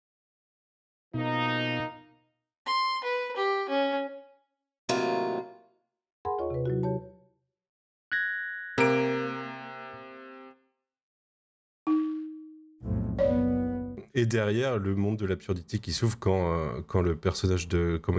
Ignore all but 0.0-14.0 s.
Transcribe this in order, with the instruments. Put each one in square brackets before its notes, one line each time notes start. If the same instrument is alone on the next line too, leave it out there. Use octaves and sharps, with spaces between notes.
[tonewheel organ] B2 [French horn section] F3 A#3 D#4
[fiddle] C6
B4
G4
C#4
[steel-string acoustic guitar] A2 C3 D#3 F#3 A#3 F4
[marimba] G#4 A#4 F#5 G#5 B5 C6
D#2 F4 C#5 D#5 C#6
C3 B4
F#3 E4 F#4
G4 C#5 A5
[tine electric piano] F#6 G#6 A#6
[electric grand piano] C3 D7 [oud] A#3
[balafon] D#4
[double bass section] B1 F2 A2
[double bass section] F#1 B3 [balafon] C#5 D5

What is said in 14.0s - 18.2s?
et derrière, le monde de l'absurdité qui s'ouvre quand, euh, quand le personnage de, comment